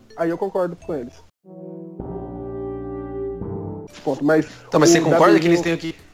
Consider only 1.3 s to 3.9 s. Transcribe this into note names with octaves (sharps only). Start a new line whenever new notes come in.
E3 F#3
A#1 C#4 D4 G4
G2 E3 G#3 A4 A#4